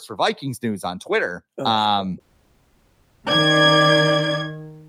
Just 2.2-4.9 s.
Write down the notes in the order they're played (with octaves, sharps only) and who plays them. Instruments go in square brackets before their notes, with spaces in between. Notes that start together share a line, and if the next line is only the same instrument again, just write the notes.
[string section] D#3 G#6 [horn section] D5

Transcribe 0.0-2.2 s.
for Vikings news on Twitter. Um,